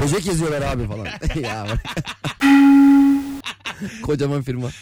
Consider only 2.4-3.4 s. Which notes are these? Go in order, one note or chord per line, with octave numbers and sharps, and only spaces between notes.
C#4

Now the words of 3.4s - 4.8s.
Kocaman firma.